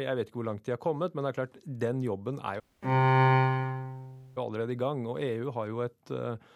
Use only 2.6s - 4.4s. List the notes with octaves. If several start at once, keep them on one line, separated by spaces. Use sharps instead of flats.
C3